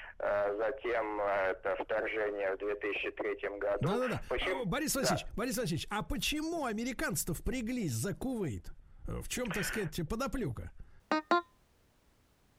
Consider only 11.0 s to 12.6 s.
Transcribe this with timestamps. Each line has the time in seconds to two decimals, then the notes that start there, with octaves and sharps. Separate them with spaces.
11.11 D#4
11.31 F4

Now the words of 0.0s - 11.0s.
а, затем это вторжение в 2003 году. Да-да-да. Почему... Борис Васильевич, да. Борис Васильевич, а почему американцы-то впряглись за Кувейт? В чем, так сказать, подоплека?